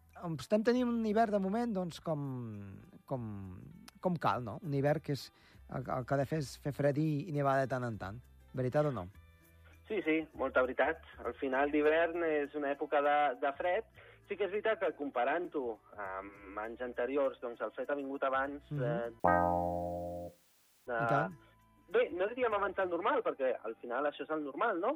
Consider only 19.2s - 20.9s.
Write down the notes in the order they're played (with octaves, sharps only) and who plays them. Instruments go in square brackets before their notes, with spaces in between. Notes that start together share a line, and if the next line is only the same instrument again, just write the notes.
[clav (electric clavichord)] F2 D#4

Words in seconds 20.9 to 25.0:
de... de... Bé, no diríem abans del normal, perquè al final això és el normal, no?